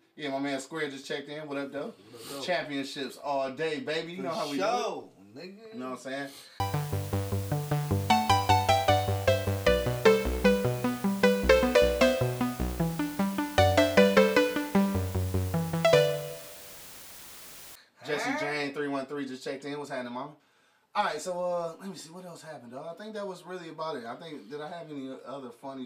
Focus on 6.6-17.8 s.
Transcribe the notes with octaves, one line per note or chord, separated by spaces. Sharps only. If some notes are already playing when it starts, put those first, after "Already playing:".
Already playing: G2 G5 B5
D3
G2
G2
G2
D3
D3
G2
A3 F#5 A5
G2 G5 B5
G2 F#5 A5
G2 E5 G5
G2 D5 F#5
G2
G2 C5 E5
G2
B1 B4 D5
B2
G3 A4 C5
B1
G3 B4
B2
B3
G3
G3 B4
B1
A4 C5
B3
B4 D5
B1
B3 C5 E5
B2
B3
B1
E3
D4
G3
D4
F#2 D5 F#5
D4 C5 E5
G3 B4 D5
G3 A4 C5
D4 B4
D4
G3
F#2
F#2
F#2
E3
E3
E5
D3 B4 D5